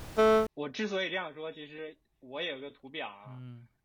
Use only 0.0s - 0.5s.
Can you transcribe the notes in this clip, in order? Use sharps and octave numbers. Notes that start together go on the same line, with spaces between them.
A3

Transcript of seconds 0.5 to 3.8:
我之所以这样说，其实我有个图表啊，嗯